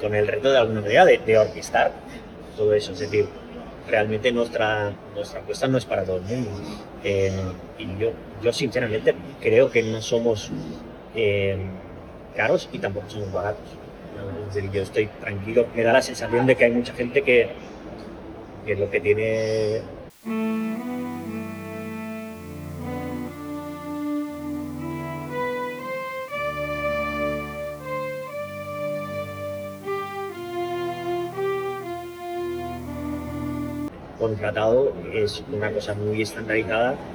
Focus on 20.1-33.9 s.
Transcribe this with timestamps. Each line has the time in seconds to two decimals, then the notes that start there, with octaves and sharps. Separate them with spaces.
20.27 G2 E3 A3
20.78 B3
21.29 A3
22.29 F2 D3
22.80 B3
23.30 D4
24.30 E2 D3
24.81 E4
25.31 B4
25.81 C5
26.31 D2 D3 D5
27.83 C5
28.33 G2 D3 D5
29.84 G4
30.34 E2 B2 F4
31.35 G4
31.85 F4
32.36 E2 B2
32.87 D4